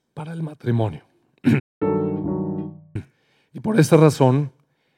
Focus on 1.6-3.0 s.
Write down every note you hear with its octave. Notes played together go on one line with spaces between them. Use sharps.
G2 D#3 F#3 A4
G2 D#3 F#3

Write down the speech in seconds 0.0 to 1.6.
para el matrimonio.